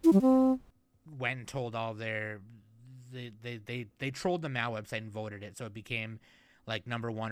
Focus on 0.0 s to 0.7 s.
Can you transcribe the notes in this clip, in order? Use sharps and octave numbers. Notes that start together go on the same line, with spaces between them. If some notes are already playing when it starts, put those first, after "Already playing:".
E4
G3
C4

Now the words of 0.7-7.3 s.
went and told all their they they they they trolled the Mal website and voted it, so it became like number one